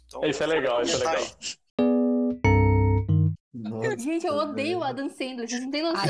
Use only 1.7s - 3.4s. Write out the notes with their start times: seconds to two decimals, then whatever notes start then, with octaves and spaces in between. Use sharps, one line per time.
1.79 B3 G#4 D5
2.44 C2 G2 C4 A4 A#5 C#7
3.09 G2 D#3